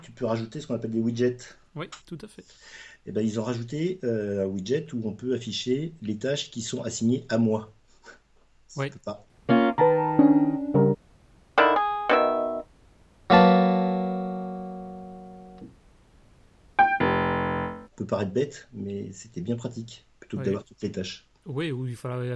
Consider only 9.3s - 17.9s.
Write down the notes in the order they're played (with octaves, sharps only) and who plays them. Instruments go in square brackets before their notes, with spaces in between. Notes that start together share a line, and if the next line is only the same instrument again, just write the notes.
[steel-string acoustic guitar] A#3 C#4 F4
[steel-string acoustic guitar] D#3 [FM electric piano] B4 A5 A#5
[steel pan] C#4 [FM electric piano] D4
[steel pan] C#3 G3 A#4
[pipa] D3 D#3 D4 E4
G#4
B2 D#3 E5
[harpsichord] F#3 A#3 B4 A5
[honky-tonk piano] G5
F1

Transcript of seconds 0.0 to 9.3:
tu peux rajouter ce qu'on appelle des widgets. Oui, tout à fait. Et eh ben, ils ont rajouté un widget où on peut afficher les tâches qui sont assignées à moi. Ça